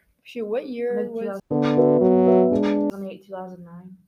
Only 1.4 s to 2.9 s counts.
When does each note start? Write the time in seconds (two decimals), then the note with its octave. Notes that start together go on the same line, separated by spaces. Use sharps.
1.51 D3 B3
1.77 F#4 B4 E5
2.01 F#3 B3
2.26 F#4 B4 E5
2.51 G#3 D4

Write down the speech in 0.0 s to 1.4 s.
shoot. What year Like was?